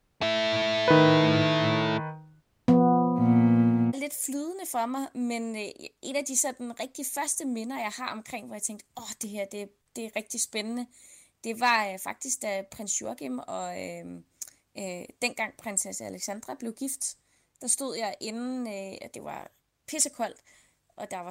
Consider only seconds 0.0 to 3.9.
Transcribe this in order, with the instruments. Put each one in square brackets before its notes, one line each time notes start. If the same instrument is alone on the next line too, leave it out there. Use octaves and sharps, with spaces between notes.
[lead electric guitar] A3 E4
[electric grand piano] D#3 B4
[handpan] F3 B3
[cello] A#2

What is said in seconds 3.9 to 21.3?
lidt flydende for mig, men øh, en af de sådan rigtig første minder, jeg har omkring, hvor jeg tænkte, åh, oh, det her, det, det er rigtig spændende, det var øh, faktisk, da prins Joachim og øh, øh, dengang prinsesse Alexandra blev gift, der stod jeg inden, øh, det var pissekoldt, og der var